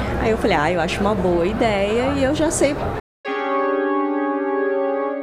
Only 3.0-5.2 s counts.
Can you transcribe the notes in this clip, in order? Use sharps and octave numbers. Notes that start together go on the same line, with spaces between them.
C#4 D4 G4 G#4 C#5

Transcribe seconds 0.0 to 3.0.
Aí eu falei, ah, eu acho uma boa ideia e eu já sei